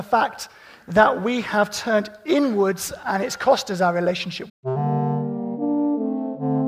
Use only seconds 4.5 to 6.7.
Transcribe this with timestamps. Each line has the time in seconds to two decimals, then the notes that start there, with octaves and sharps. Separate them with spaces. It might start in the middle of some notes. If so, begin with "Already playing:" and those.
4.65 C3
4.76 D3 G3 A#3
5.57 A#3 D4
5.96 A3 C4
6.37 D3 A3 C4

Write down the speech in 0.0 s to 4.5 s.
fact that we have turned inwards and it's cost us our relationship